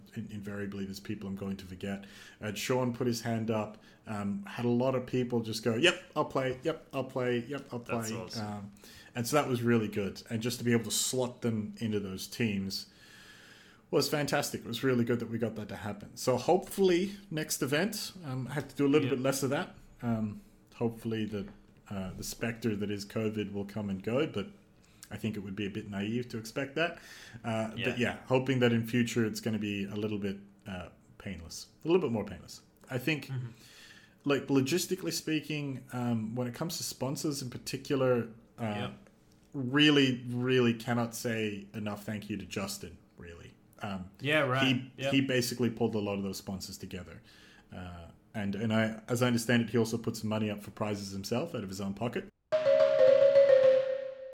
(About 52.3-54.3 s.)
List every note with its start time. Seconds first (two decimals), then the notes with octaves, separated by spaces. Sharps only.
52.52 D#5
52.65 C#5
52.80 D#5
52.99 C5
53.07 C#5
53.21 C#5
53.35 C#5
53.49 C5
53.63 C5